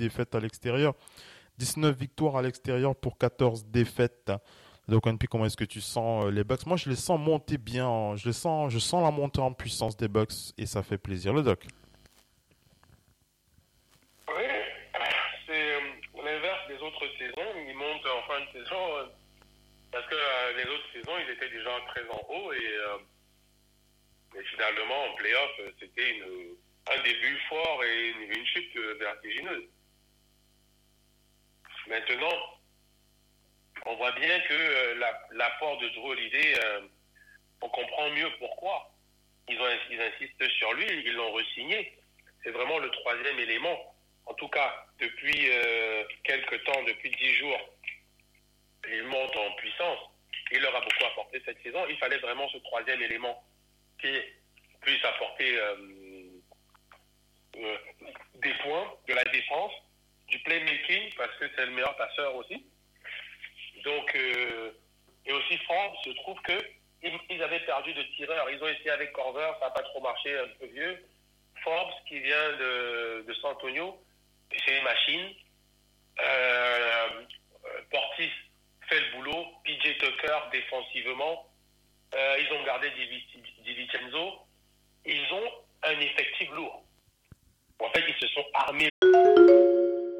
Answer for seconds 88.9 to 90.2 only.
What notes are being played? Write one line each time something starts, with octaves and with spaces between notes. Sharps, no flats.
F#4
F5
G#4
F4
C#5